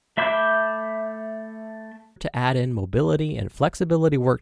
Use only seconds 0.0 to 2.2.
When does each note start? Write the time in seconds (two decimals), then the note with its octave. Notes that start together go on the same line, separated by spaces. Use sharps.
0.17 A3 E5 B5 D6 G6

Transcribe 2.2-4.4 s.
to add in mobility and flexibility work